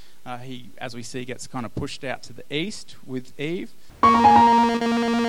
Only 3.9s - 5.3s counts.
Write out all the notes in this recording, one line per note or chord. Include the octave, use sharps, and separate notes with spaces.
A#3 C#6
A#5
G#5
A#5
A#3